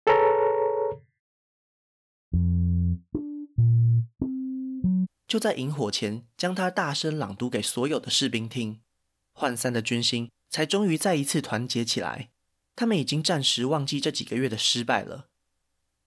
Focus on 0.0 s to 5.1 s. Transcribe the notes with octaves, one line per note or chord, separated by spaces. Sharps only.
G#4 A4 B4 C#5 A#5
F2
D4
A#2
C4
F#3